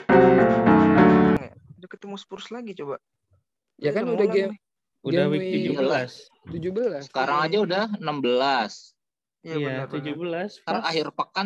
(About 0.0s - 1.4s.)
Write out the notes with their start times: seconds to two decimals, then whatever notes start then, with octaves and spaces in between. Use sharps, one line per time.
0.09 C2 C3 F#3 C4 F#4
0.38 A#2 A3 C4
0.66 F#2 D#3 A3
0.95 D#2 D3 F#3 A3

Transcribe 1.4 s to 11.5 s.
ya? Udah ketemu Spurs lagi coba. Ya kan udah game nih. Udah Game week week- 17. 17. Sekarang aja udah 16. Iya Iya, benar. benar. 17. Sekarang pas. akhir pekan